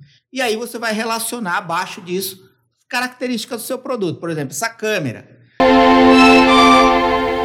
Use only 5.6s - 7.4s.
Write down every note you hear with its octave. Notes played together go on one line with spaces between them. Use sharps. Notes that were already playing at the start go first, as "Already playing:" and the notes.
Already playing: C4 F4 A4
E6
D6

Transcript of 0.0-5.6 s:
E aí você vai relacionar abaixo disso características do seu produto. Por exemplo, essa câmera.